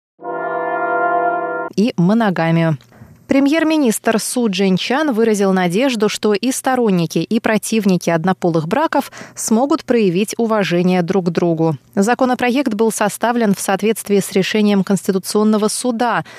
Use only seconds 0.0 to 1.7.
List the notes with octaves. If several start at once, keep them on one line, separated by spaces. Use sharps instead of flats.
G2 E3 A#3 F4 A#4